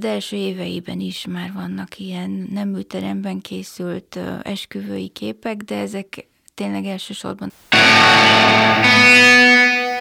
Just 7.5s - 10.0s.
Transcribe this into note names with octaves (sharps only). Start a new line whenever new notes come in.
A2 F#4
B3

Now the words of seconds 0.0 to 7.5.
első éveiben is már vannak ilyen nem műteremben készült esküvői képek, de ezek tényleg elsősorban